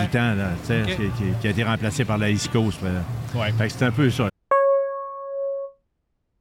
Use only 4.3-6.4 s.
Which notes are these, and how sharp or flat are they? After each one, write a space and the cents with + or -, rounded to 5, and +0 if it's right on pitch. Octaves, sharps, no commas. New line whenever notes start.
C#5 -10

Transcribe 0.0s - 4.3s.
du temps, là, qui, a été remplacée par la East Coast. là. Ouais. Fait que c'était un peu ça.